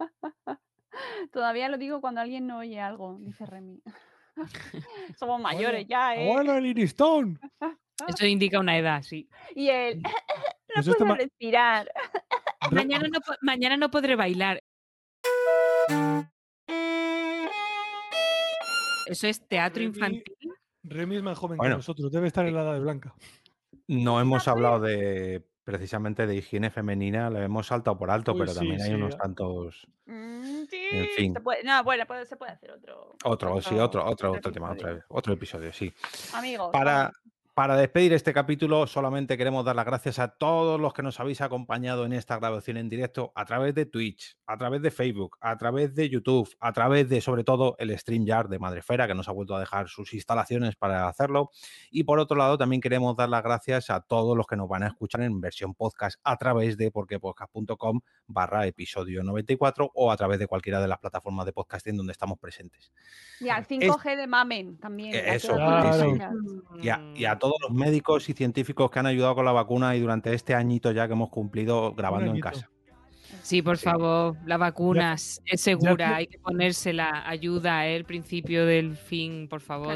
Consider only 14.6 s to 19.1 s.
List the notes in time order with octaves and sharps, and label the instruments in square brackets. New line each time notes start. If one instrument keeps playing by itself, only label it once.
[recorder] B4
[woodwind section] E5
[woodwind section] D#3 [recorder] D4
[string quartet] E4
G#4
E5
F6